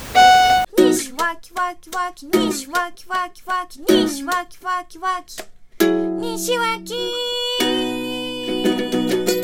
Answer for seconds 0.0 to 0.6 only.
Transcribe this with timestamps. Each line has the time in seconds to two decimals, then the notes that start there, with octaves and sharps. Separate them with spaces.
0.15 F#5